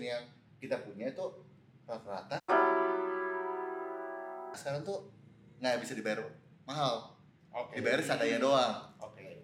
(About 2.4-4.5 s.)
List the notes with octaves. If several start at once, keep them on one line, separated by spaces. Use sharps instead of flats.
F#3 G3 B3 E4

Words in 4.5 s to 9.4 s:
sekarang tuh nggak bisa dibayar mahal Oke. dibayar seadanya doang Oke.